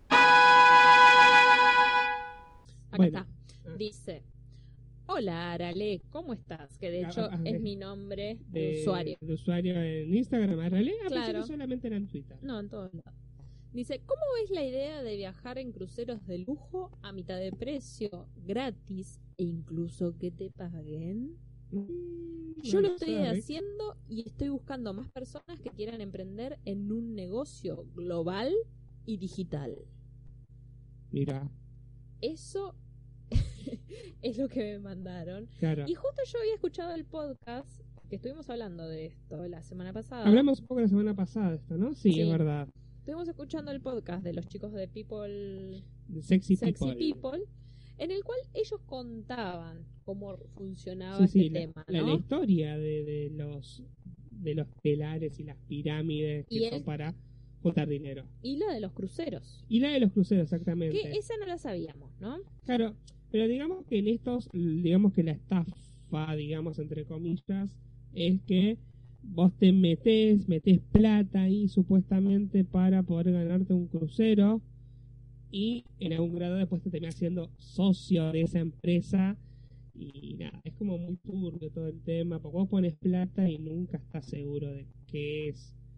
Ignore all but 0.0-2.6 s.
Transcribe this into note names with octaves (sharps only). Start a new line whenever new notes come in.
B4 G#5